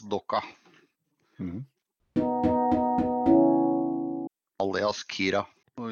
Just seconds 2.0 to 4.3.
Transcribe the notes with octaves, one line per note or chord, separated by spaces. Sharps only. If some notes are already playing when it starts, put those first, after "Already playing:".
B3 D#4
B3 D#4
B3 D#4
B3 D#4
C#4 E4